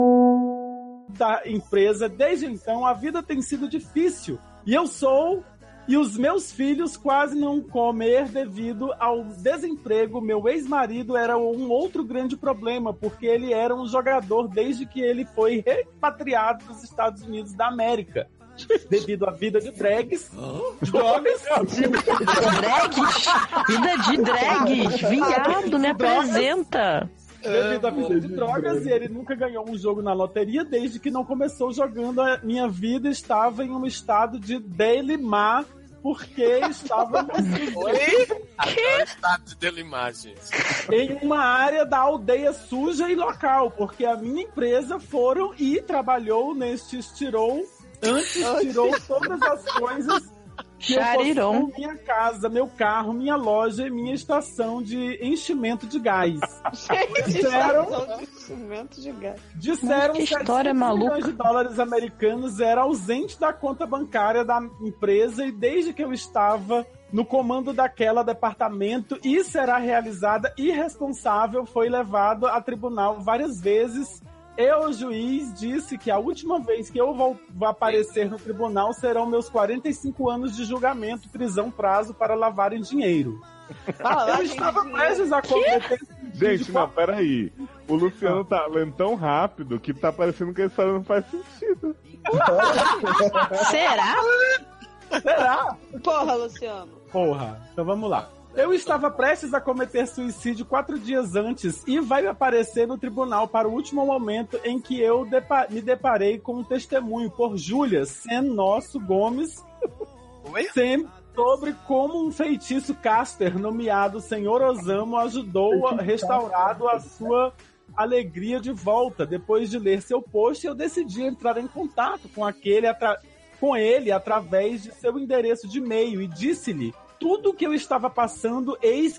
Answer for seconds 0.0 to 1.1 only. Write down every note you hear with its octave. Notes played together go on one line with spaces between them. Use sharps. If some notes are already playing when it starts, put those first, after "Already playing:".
Already playing: B3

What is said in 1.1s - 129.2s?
da empresa. Desde então, a vida tem sido difícil. E eu sou e os meus filhos quase não comer devido ao desemprego. Meu ex-marido era um outro grande problema, porque ele era um jogador desde que ele foi repatriado dos Estados Unidos da América. Devido à vida de drags, drogas, Drags? Vida de drags. Viado, me apresenta. Devido à vida de drogas, e ele nunca ganhou um jogo na loteria desde que não começou jogando. A minha vida. Estava em um estado de daily má, porque estava estado de delimar, gente. em uma área da aldeia suja e local, porque a minha empresa foram e trabalhou neste estirou, antes. tirou todas as coisas que eu Chariron. possuo, minha casa, meu carro, minha loja e minha estação de enchimento de gás. Disseram, de enchimento de gás. disseram Que história 700 maluca. milhões de dólares americanos era ausente da conta bancária da empresa e desde que eu estava no comando daquela departamento e será realizada irresponsável foi levado a tribunal várias vezes. E o juiz disse que a última vez que eu vou, aparecer no tribunal serão meus 45 anos de julgamento, prisão, prazo para lavarem dinheiro. Eu estava prestes a cometer Gente, não, peraí. O Luciano tá lendo tão rápido que tá parecendo que a história não faz sentido. Será? Será? Porra, Luciano. Porra, então vamos lá. Eu estava prestes a cometer suicídio quatro dias antes e vai aparecer no tribunal para o último momento em que eu depa- me deparei com um testemunho por Júlia Sen Nosso Gomes Oi? sem- sobre como um feitiço caster nomeado Senhor Osamo ajudou a restaurado a sua alegria de volta. Depois de ler seu post, eu decidi entrar em contato com aquele atra- com ele através de seu endereço de e-mail e disse-lhe tudo o que eu estava passando, eis